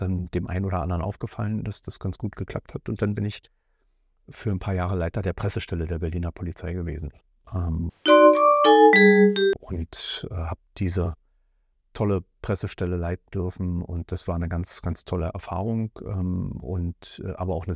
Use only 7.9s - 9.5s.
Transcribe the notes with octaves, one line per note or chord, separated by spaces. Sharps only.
D#4 F#4 D5 C6
D5 C#6 D6
D#4 A4 G#5
G3 G#4
G4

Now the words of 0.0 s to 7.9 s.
dann dem einen oder anderen aufgefallen, dass das ganz gut geklappt hat. Und dann bin ich für ein paar Jahre Leiter der Pressestelle der Berliner Polizei gewesen ähm,